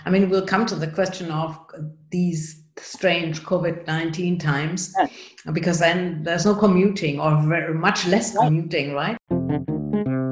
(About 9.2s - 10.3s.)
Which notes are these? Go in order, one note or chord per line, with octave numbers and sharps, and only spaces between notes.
F2 C3 F3
D3
D2 D#3
G#3
C3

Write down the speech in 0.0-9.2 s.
I mean, we'll come to the question of these strange COVID 19 times because then there's no commuting or very much less commuting, right?